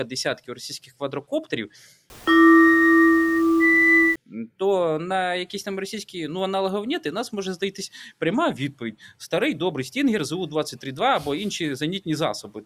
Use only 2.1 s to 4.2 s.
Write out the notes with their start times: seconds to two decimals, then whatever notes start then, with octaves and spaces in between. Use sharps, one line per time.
2.27 E4 D6 A#6
3.61 B6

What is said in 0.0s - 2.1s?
десятків російських квадрокоптерів.